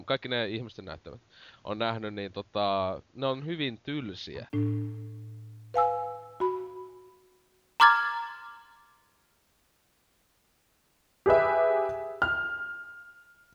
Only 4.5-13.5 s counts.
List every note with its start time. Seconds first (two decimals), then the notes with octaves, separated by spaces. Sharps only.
4.53 A2 D4
5.74 B4 F5 G#5 E6
6.40 F#4 B5
7.80 A#5 C6 D6 F6 G#6 A6
11.26 G4 G#4 B4 E5
12.22 F6